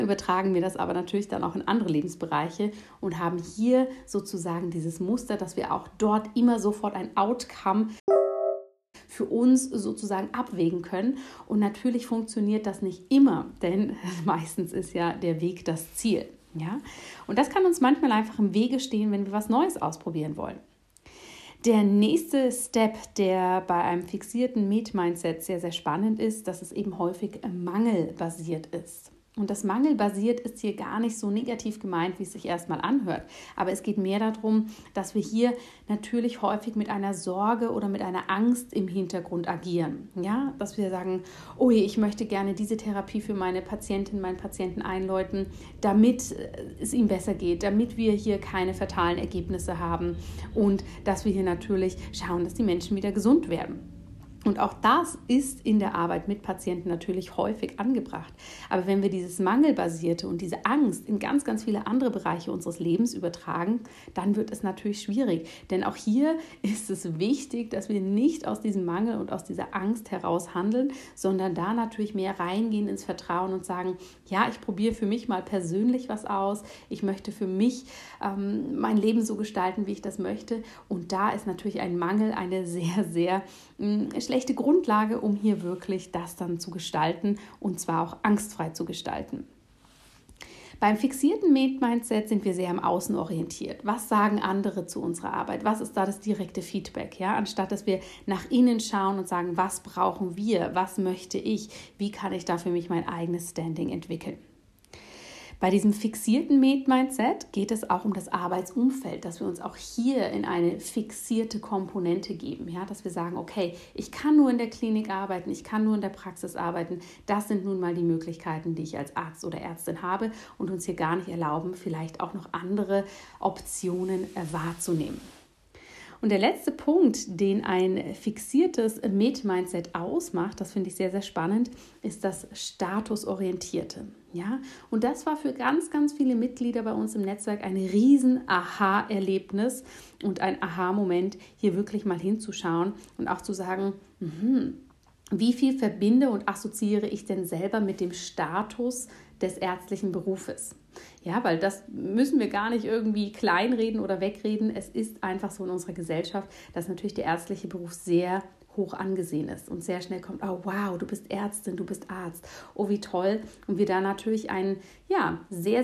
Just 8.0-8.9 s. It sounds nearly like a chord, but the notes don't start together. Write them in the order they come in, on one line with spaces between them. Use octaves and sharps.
G4 E5 D#5 C#5